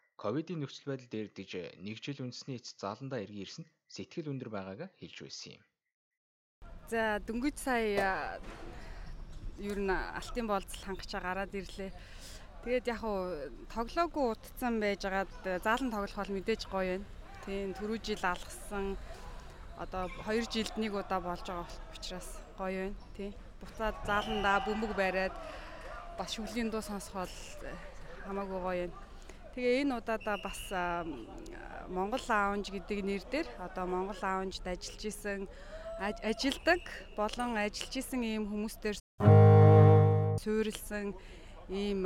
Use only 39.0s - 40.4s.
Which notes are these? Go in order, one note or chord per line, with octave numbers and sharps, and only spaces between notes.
G#2 D#3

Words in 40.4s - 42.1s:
суурилсан ийм